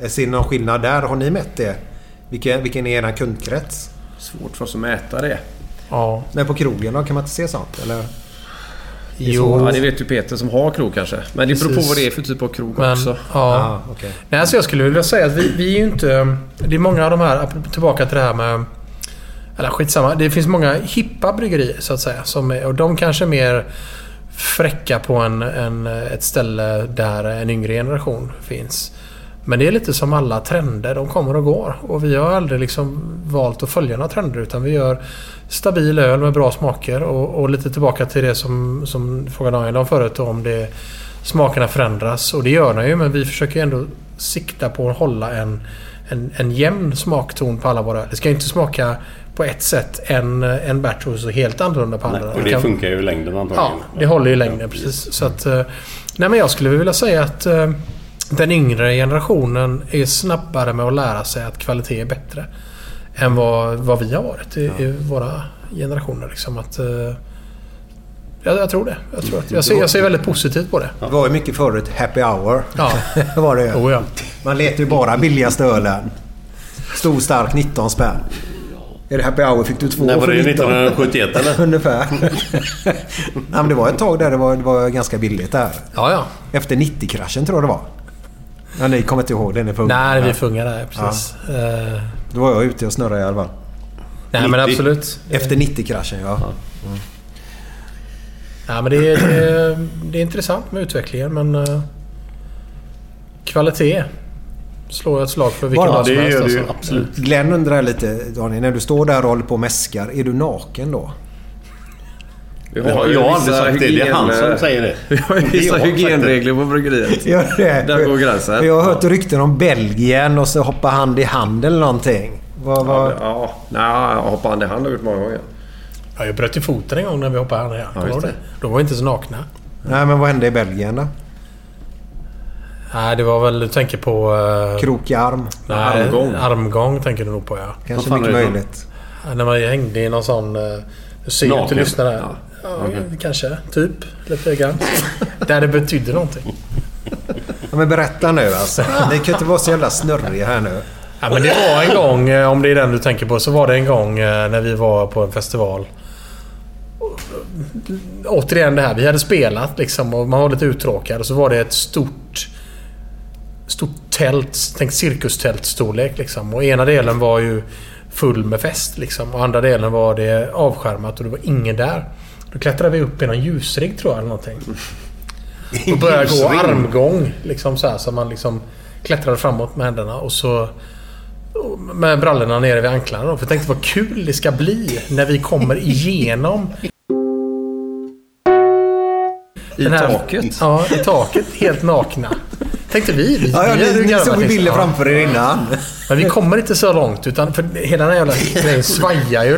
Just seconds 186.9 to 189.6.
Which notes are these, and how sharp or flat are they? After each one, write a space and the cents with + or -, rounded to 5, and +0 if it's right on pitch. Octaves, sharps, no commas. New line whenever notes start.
C4 +5 G4 +25
F#4 +0 D#5 +0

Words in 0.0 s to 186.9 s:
Ser ni någon skillnad där? Har ni mätt det? Vilken, vilken är er kundkrets? Svårt för oss att mäta det. Ja. Men på krogen då? Kan man inte se sånt? Eller? Jo. Ja, det vet ju Peter som har krog kanske. Men det beror på vad det är för typ av krog Men, också. Ja. Nej, alltså jag skulle vilja säga att vi, vi är ju inte... Det är många av de här, tillbaka till det här med... Eller skitsamma. Det finns många hippa bryggerier så att säga. Som är, och de kanske är mer fräcka på en, en, ett ställe där en yngre generation finns. Men det är lite som alla trender. De kommer och går. Och vi har aldrig liksom valt att följa några trender. Utan vi gör stabil öl med bra smaker. Och, och lite tillbaka till det som, som frågade Daniel om förut. Om det smakerna förändras. Och det gör de ju. Men vi försöker ändå sikta på att hålla en, en, en jämn smakton på alla våra öl. Det ska inte smaka på ett sätt en, en batch och så helt annorlunda på andra. Nej, och det kan- funkar ju i längden Ja, antagligen. det håller ju längre. Precis. Så att, eh, nej men jag skulle vilja säga att eh, den yngre generationen är snabbare med att lära sig att kvalitet är bättre. Än vad, vad vi har varit i, i våra generationer. Liksom att, eh, jag, jag tror det. Jag, tror att, jag, ser, jag ser väldigt positivt på det. Det var ju mycket förut happy hour. Ja. var det. Oh, ja. Man letar ju bara billigaste ölen. Stor stark 19 spänn. Är det happy hour fick du två När var för det 19. 1971 eller? Ungefär. Nej, men det var ett tag där det var, det var ganska billigt där. Ja, ja. Efter 90-kraschen tror jag det var. Ja, ni kommer inte ihåg det? Ni får Nej, vi är för unga där. Precis. Eh, Då var jag ute och snurrade i alla fall. Nej, men absolut. Efter 90-kraschen, ja. Mm. Ja, men det, är, det, är, det är intressant med utvecklingen men... eh, kvalitet slår jag ett slag för vilken dag som helst. alltså. absolut. Glenn undrar lite, Daniel. När du står där och håller på och mäskar. Är du naken då? Vi har Jag har aldrig sagt det. Det är han som säger det. Vi har ju vissa hygienregler på bryggeriet. Det? Där går gränsen. Jag har hört rykten om Belgien och så hoppa hand i hand eller någonting. Vad, vad... Ja, ja. Nej, hoppa hand i hand har jag gjort många gånger. Ja, jag bröt ju foten en gång när vi hoppade hand i hand. Ja, det? De var inte så nakna. Nej, men vad hände i Belgien då? Nej, det var väl... Du tänker på... Uh, Krok i arm? Nej, Armgång. armgång tänker du nog på, ja. Kanske mycket möjligt. Ja, när man hängde i någon sån... Uh, du ser ju inte Naken? lyssna där. Ja. Ja, Okej. kanske. Typ. Lite grann. där det betydde någonting. Ja, men berätta nu alltså. Ni kan inte vara så jävla snurriga här nu. Ja, men det var en gång, eh, om det är den du tänker på, så var det en gång eh, när vi var på en festival. Återigen det här, vi hade spelat liksom och man var lite uttråkad och så var det ett stort... Stort tält, tänk cirkustältstorlek liksom. Och ena delen var ju full med fest liksom. Och andra delen var det avskärmat och det var ingen där. Då klättrade vi upp i någon ljusrigg tror jag eller någonting. Och började gå armgång. Liksom så här, så man liksom klättrade framåt med händerna och så... Med brallorna nere vid anklarna då. För jag tänkte vad kul det ska bli när vi kommer igenom...